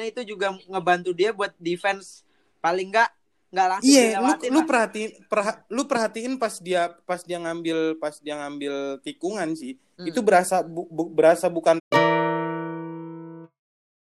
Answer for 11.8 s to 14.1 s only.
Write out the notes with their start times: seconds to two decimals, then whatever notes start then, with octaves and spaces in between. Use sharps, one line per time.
11.92 E3 A#4 D5